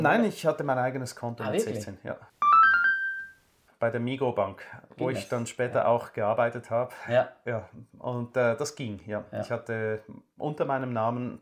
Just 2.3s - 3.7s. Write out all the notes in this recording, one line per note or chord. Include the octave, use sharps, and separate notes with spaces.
D6
E6
G6
F6
G6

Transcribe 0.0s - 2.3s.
Nein, ich hatte mein eigenes Konto ah, mit wirklich? 16, ja.